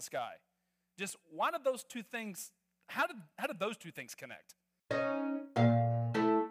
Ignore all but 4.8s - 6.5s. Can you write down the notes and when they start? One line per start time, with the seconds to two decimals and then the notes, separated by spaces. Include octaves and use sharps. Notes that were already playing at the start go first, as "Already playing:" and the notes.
4.91 C#4 D#4
5.56 A#2 F5
6.14 A3 E4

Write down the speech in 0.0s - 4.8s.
the sky. Just why did those two things how did, how did those two things connect?